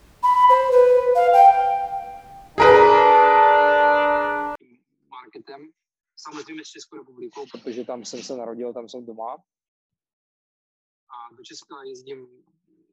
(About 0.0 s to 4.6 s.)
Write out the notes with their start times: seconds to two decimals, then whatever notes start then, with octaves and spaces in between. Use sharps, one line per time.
0.23 B5
0.50 C5
0.71 B4
1.15 F5
1.33 G5
2.58 D4 G#4 A#4 B4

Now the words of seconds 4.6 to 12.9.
tím marketem. Samozřejmě s Českou republikou, protože tam jsem se narodil, tam jsem doma. A do Česka jezdím